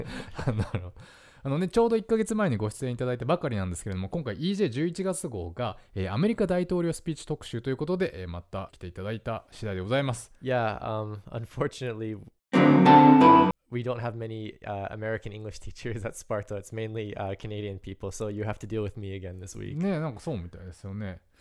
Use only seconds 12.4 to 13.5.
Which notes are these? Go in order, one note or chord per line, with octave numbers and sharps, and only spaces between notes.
D2 D3 F#3 A#3 C4
D3 C4 F#5 A5
F#2 E4 B4